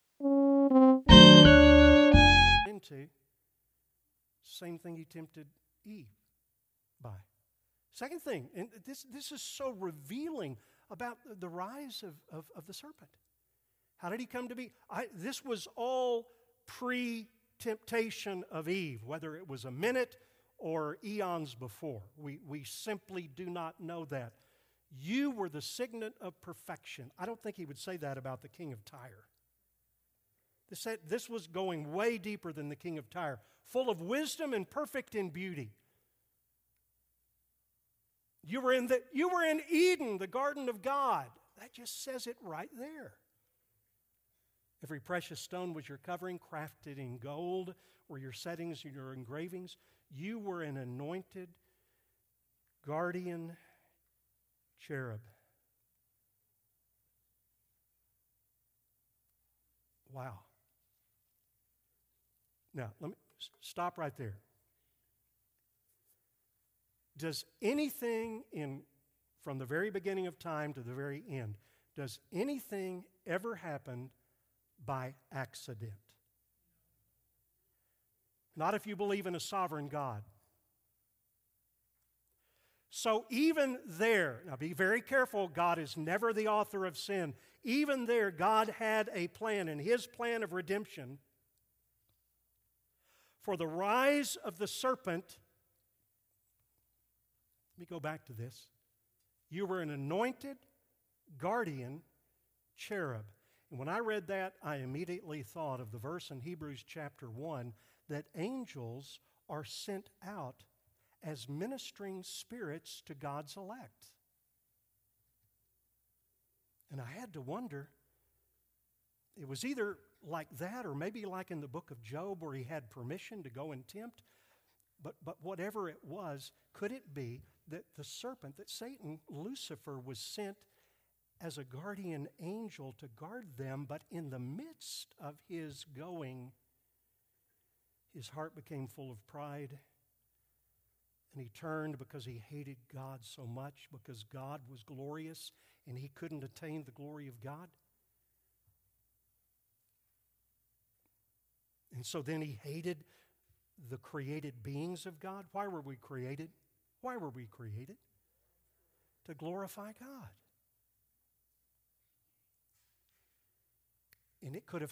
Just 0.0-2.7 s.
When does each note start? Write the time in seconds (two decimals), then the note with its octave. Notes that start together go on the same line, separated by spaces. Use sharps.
0.22 C#4
0.70 C4
1.09 F2 D#3 F#3 A3 D4 C5 A#5 G6
1.45 D2 C#5 F#6
2.14 F1 G#5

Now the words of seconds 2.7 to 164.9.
into, same thing he tempted Eve by. Second thing, and this, this is so revealing about the rise of, of, of the serpent. How did he come to be? I, this was all pre temptation of Eve, whether it was a minute or eons before. We, we simply do not know that. You were the signet of perfection. I don't think he would say that about the king of Tyre. This, was going way deeper than the king of Tyre, full of wisdom and perfect in beauty. You were in, the, you were in Eden, the garden of God. That just says it right there. Every precious stone was your covering, crafted in gold, were your settings and your engravings. You were an anointed guardian cherub. Wow. Now, let me stop right there. Does anything in from the very beginning of time to the very end, does anything ever happen by accident? Not if you believe in a sovereign God. So, even there, now be very careful, God is never the author of sin. Even there, God had a plan, and His plan of redemption for the rise of the serpent. Let me go back to this. You were an anointed guardian cherub. And when I read that, I immediately thought of the verse in Hebrews chapter 1 that angels are sent out as ministering spirits to God's elect. And I had to wonder it was either like that or maybe like in the book of Job where he had permission to go and tempt. But, but whatever it was, could it be that the serpent, that Satan, Lucifer, was sent as a guardian angel to guard them, but in the midst of his going, his heart became full of pride and he turned because he hated God so much, because God was glorious and he couldn't attain the glory of God. And so then he hated the created beings of God. Why were we created? Why were we created? To glorify God. And it could have